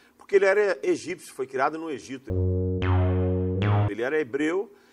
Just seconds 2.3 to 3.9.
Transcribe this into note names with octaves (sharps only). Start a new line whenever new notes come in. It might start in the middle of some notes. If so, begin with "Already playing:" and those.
Already playing: F#2
F#2
G2
G#2